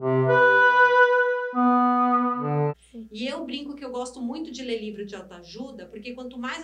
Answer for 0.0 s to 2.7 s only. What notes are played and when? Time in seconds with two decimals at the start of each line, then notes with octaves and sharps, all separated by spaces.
0.01 C3
0.28 B4
1.56 B3
2.36 D3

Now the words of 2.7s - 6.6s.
Sim. E eu brinco que eu gosto muito de ler livro de autoajuda, porque quanto mais